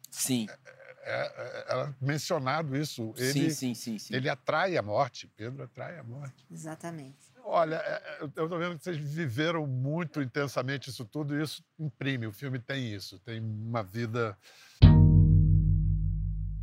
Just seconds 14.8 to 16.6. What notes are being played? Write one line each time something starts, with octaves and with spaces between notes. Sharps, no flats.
G1 F#2 D#3 A#3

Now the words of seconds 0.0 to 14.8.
Sim, É, é, ela mencionado isso. Ele, sim, sim, sim, sim. ele atrai a morte. Pedro atrai a morte. Exatamente. Olha, é, é, eu estou vendo que vocês viveram muito intensamente isso tudo e isso imprime. O filme tem isso, tem uma vida.